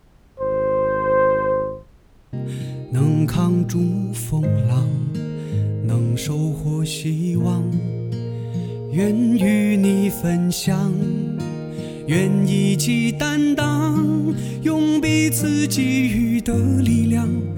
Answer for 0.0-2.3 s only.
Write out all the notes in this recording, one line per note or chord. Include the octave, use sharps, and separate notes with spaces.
G#1 C5